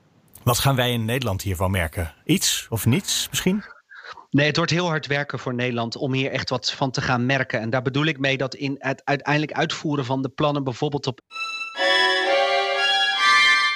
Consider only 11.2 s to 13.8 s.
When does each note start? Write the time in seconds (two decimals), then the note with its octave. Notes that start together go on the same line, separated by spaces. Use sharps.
11.34 E6
11.76 E4 F#4 C#5 B5 G#6 A6
12.26 G4 C#5 D5 F5 G5
12.77 G5 F6 G#6
13.17 C6 D6 G6 A6 B6 C7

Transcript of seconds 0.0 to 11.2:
Wat gaan wij in Nederland hiervan merken? Iets of niets misschien? Nee, het wordt heel hard werken voor Nederland om hier echt wat van te gaan merken. En daar bedoel ik mee dat in het uiteindelijk uitvoeren van de plannen, bijvoorbeeld op